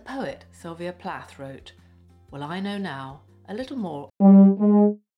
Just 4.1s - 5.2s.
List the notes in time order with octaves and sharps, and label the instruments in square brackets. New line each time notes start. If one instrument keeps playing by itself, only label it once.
[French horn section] G3
G#3